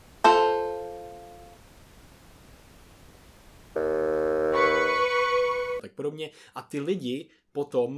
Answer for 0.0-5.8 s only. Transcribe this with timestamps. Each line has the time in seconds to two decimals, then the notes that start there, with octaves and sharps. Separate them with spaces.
0.24 F4 A4 C5
3.76 D#2
4.53 B4 C#6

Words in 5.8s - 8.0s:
tak podobně. A ty lidi potom